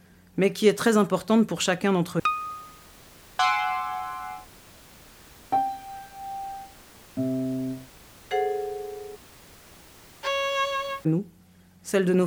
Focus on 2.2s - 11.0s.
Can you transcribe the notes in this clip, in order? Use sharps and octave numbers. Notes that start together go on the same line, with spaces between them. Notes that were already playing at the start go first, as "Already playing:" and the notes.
D#6
F#5 G#5 C6 D6 E6
G5
C3
G#4 A4 C5 F#5
C#5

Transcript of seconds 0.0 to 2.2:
mais qui est très importante pour chacun d'entre